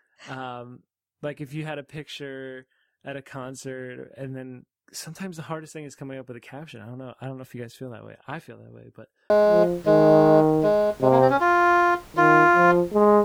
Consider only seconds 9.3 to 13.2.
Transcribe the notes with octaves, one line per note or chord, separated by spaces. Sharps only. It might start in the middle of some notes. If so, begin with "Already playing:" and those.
Already playing: G#3
F3
D#3 G#3
G#3
C3 G#3
A#3
C4
C#4
F4
D#3 F4
F3
G#3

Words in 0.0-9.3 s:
um like if you had a picture at a concert and then sometimes the hardest thing is coming up with a caption. I don't know i don't know if you guys feel that way. I feel that way but